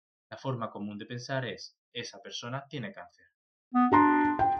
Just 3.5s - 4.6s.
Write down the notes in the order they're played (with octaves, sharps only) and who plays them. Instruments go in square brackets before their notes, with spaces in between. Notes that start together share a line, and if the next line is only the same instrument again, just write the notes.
[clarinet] B3
[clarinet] D4 [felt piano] F#4 A#5 C6
[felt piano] G5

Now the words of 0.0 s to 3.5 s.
La forma común de pensar es esa persona tiene cáncer,